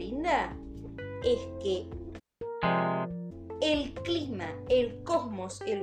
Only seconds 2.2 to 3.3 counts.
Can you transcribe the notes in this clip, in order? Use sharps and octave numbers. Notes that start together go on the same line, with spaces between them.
A#4
C3 F3 G#3 D5
F3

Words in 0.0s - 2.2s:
linda, es que